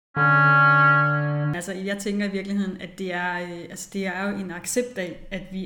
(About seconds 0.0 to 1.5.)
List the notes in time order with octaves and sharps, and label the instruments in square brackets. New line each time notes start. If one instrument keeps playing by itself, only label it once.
[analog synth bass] D3 [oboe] C#4